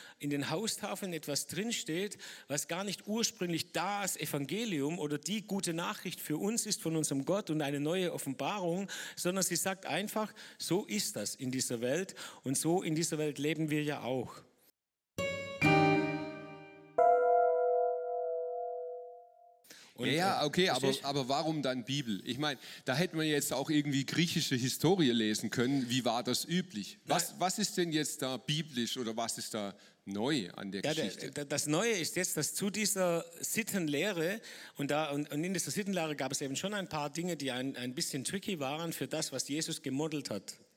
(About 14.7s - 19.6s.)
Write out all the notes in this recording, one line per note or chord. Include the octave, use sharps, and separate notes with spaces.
C#5
D#3 D4 D#4 G4 D7
B4 E5 F5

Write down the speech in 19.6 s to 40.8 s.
Und, ja, äh, okay, aber, aber warum dann Bibel? Ich meine, da hätte man jetzt auch irgendwie griechische Historie lesen können. Wie war das üblich? Was, was ist denn jetzt da biblisch oder was ist da neu an der ja, Geschichte? Der, das Neue ist jetzt, dass zu dieser Sittenlehre und, da, und, und in dieser Sittenlehre gab es eben schon ein paar Dinge, die ein, ein bisschen tricky waren für das, was Jesus gemodelt hat